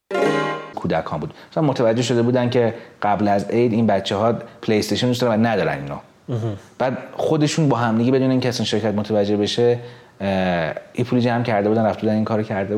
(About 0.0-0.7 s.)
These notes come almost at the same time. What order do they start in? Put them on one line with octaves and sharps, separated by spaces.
G3 F4 C#4 G#3 D#3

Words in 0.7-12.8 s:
کودکان بود. مثلا متوجه شده بودن که قبل از عید این بچه ها پلی استیشن دوست دارن و ندارن اینو. بعد خودشون با همدیگه بدون اینکه اصلا شرکت متوجه بشه اه، یه پولی جمع کرده بودن رفته بودن این کارو کرده